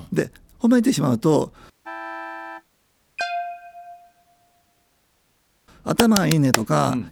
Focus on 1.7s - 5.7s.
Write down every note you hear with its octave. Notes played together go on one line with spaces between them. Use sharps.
E4 G5 A5
F5 G6 D#7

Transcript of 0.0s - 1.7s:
で褒めてしまうと